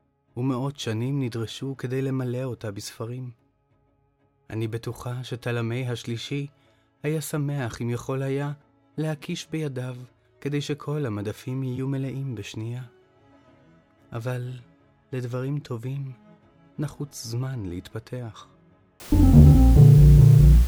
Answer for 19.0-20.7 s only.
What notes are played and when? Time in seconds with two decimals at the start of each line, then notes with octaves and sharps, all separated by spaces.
19.12 F1 D4
19.23 C4
19.33 D#2 D3 A#3
19.44 C4
19.54 A#1 C4
19.76 A#2 D3
19.97 A#1
20.18 A#2
20.39 A#1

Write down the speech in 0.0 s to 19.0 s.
ומאות שנים נדרשו כדי למלא אותה בספרים. אני בטוחה שתלמי השלישי היה שמח אם יכול היה להקיש בידיו כדי שכל המדפים יהיו מלאים בשנייה. אבל לדברים טובים נחוץ זמן להתפתח.